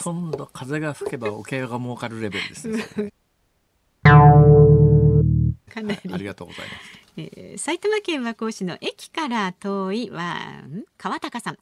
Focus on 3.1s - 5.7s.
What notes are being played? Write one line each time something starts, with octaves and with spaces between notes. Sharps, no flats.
D#1 D3 D#3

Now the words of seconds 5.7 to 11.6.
かなり、ありがとうございます。えー、埼玉県和光市の駅から遠いは川高さん。